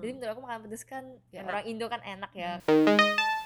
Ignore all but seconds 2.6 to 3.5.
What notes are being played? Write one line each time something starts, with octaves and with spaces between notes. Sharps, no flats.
D#3
G#3
D#5
A5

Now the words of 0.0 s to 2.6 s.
Jadi menurut aku makan pedas kan ya Enak. orang Indo kan enak ya Hmm.